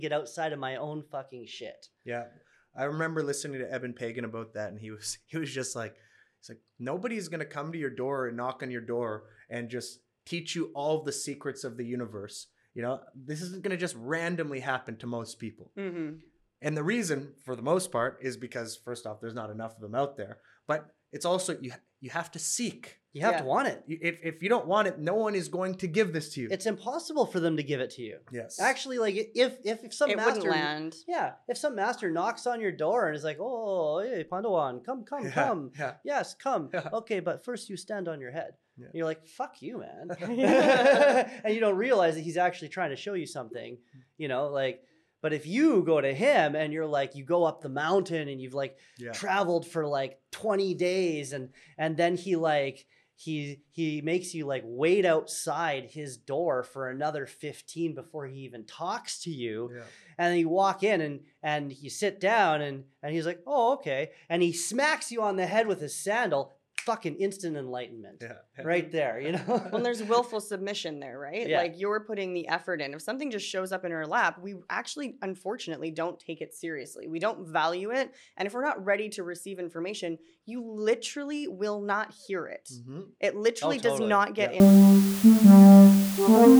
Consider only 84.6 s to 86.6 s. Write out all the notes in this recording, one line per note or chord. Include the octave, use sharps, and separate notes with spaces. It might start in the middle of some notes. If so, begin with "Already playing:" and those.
Already playing: G3
A3
G3
G3
A3
A#3
C4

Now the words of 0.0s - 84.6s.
get outside of my own fucking shit. Yeah. I remember listening to Eben Pagan about that, and he was he was just like, he's like, nobody's gonna come to your door and knock on your door and just teach you all the secrets of the universe. You know, this isn't going to just randomly happen to most people. Mm-hmm. And the reason, for the most part, is because first off, there's not enough of them out there. But it's also you you have to seek. You have Yeah. to want it. If if you don't want it, no one is going to give this to you. It's impossible for them to give it to you. yes. Actually, like if if, if some It master wouldn't land. Yeah, if some master knocks on your door and is like, "Oh, hey, Pandawan, come, come, Yeah, come, yeah. yes, come." Yeah. Okay, but first you stand on your head. Yeah. And you're like, "Fuck you, man," and you don't realize that he's actually trying to show you something. You know, like. But if you go to him and you're like, you go up the mountain and you've like Yeah. traveled for like 20 days and and then he like he he makes you like wait outside his door for another 15 before he even talks to you Yeah. and then you walk in and and you sit down and and he's like oh okay and he smacks you on the head with his sandal fucking instant enlightenment Yeah. right there you know Well, there's willful submission there, right? Yeah. Like you're putting the effort in. If something just shows up in our lap, we actually, unfortunately, don't take it seriously. We don't value it. And if we're not ready to receive information, you literally will not hear it. Mhm. It literally Oh, does not get Yeah.